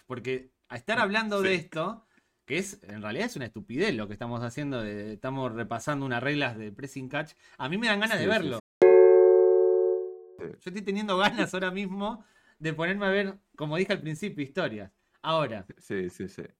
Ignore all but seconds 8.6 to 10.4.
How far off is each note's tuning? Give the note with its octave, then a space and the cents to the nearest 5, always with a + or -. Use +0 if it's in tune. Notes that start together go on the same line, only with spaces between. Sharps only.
F#4 +0 A4 +25 C#5 -20